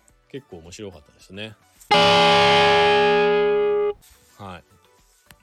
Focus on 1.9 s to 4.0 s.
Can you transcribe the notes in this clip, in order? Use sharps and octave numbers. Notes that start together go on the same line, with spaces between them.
G#4 D5